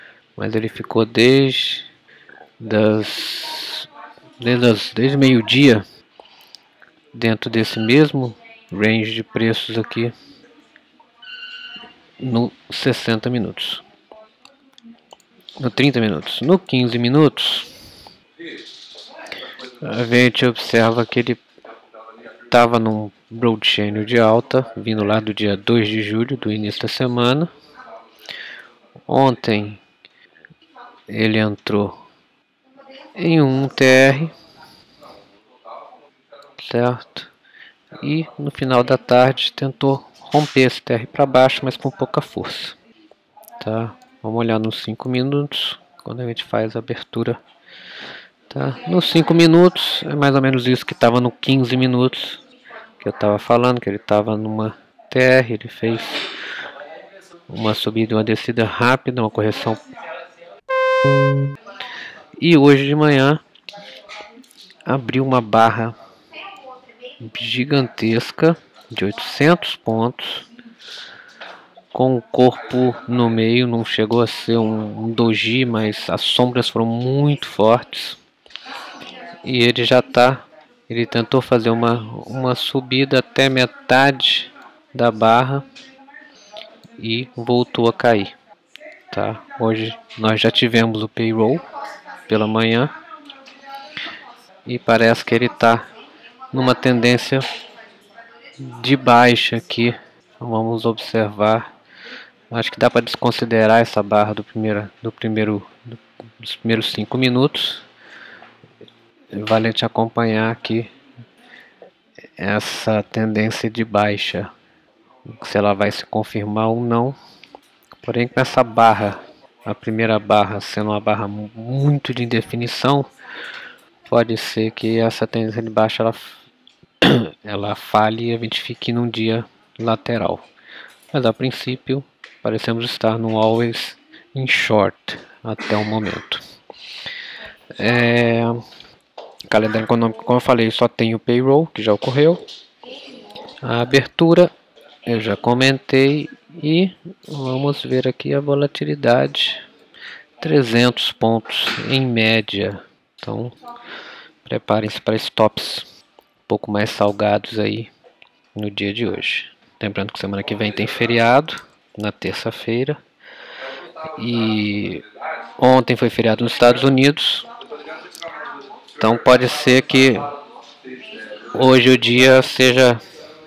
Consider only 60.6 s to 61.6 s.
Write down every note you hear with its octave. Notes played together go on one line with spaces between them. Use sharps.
C5
C#3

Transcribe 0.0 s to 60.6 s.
mas ele ficou desde das desde, desde meio-dia dentro desse mesmo range de preços aqui no 60 minutos. No 30 minutos. No 15 minutos, a gente observa que ele estava num broad channel de alta, vindo lá do dia 2 de julho, do início da semana. Ontem ele entrou em um TR, certo? E no final da tarde tentou romper esse TR para baixo, mas com pouca força, tá? Vamos olhar nos 5 minutos, quando a gente faz a abertura, tá? Nos 5 minutos, é mais ou menos isso que estava no 15 minutos, que eu estava falando, que ele estava numa TR, ele fez uma subida e uma descida rápida, uma correção.